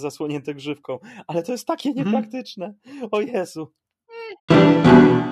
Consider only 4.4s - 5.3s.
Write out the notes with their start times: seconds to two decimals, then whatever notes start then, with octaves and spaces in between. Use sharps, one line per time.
4.50 E3 G3 D4
4.84 E2 B2 G3 D4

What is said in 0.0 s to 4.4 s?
zasłonięte grzywką, ale to jest takie mhm. niepraktyczne. O Jezu.